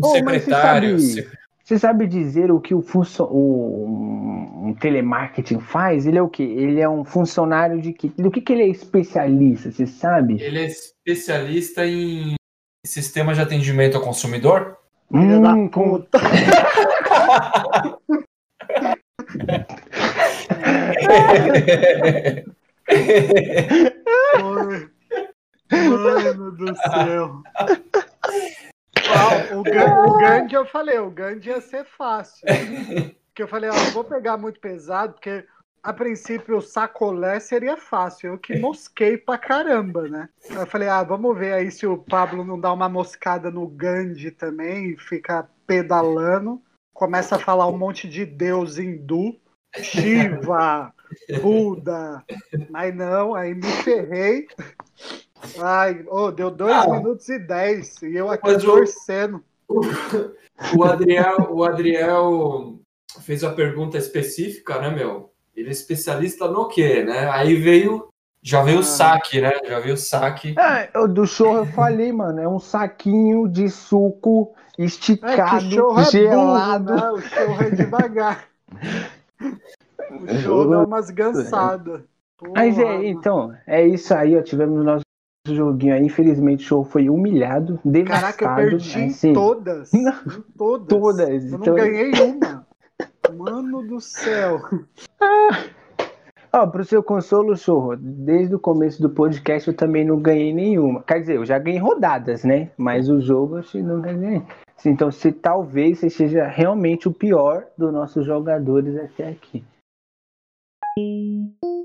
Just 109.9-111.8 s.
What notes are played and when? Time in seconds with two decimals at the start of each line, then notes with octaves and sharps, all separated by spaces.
110.83 G#5
110.97 G#3
111.63 F4